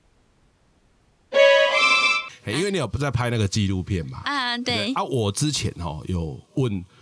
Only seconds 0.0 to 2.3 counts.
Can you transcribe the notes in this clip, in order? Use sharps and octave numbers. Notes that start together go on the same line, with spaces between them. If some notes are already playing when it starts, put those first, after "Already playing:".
C#5 D#5 B5
C6 D6 E6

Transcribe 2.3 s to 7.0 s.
哎因为你有不在拍那个纪录片嘛？啊，对，啊，我之前哦有问，